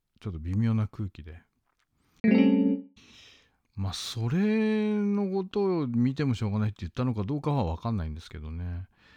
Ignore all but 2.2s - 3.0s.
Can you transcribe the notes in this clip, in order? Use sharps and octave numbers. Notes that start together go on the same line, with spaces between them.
G3 A3 C4 C#4 A4